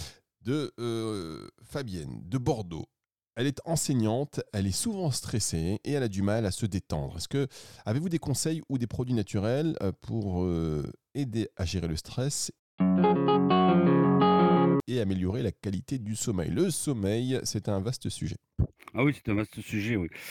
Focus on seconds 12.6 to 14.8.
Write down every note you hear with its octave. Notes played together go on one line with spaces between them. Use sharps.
F#2
F3
G#4
C#3
G#4
F#2
F#2 F#4
F3
C#3
F#2
F#2 G#4
F3
C#3